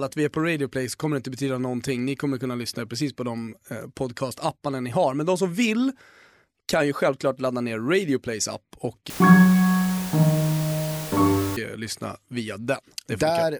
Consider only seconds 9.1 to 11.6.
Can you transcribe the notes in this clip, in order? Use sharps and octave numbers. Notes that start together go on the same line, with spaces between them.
F#3 C#6 G#6
D#3
G2 C#6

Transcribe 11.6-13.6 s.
eh, lyssna via den. Där